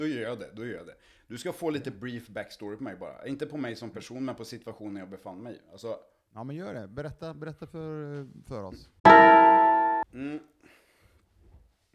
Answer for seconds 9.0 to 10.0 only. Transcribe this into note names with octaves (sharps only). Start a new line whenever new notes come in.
E4 A#4 A5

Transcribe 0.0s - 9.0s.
då gör jag det, då gör jag det. Du ska få lite brief backstory på mig bara. Inte på mig som person, men på situationen jag befann mig i. Alltså, ja men gör det, berätta, berätta för, för oss.